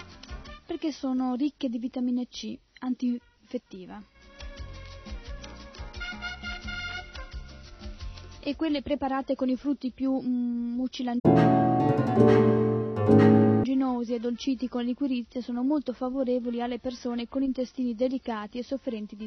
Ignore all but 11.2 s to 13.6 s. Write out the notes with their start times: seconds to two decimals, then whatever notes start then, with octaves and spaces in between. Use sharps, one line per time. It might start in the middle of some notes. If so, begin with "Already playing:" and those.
11.25 B2 E3 A3 C#4 F4 A4
11.80 D3
11.89 C#3
11.97 C3
12.07 B2
12.16 A#2 A3 D4 G4
12.96 G#2
13.06 A2 D#3 G#3 C#4